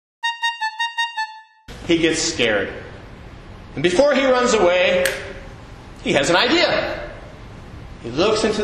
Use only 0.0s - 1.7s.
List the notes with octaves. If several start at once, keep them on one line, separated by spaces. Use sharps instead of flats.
A#5
A#5
A5
A#5
A#5
A5